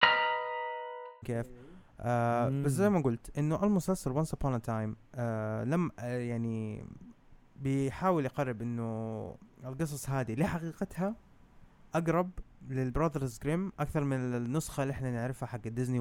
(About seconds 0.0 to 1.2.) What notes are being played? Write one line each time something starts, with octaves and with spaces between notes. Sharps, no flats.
B4 D#5 A#5 F6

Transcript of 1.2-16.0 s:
كيف؟ آه بس زي ما قلت إنه المسلسل Once Upon a Time لم آه يعني بيحاول يقرب إنه القصص هذه لحقيقتها أقرب لل Brothers Grimm أكثر من النسخة اللي إحنا نعرفها حق ديزني